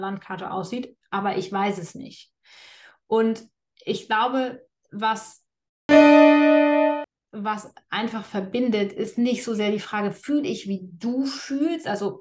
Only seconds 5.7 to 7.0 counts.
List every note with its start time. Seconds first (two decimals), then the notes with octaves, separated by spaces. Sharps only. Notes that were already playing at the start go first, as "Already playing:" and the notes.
5.89 D4 D5 D#5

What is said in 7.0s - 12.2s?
was einfach verbindet, ist nicht so sehr die Frage, fühle ich, wie du fühlst, also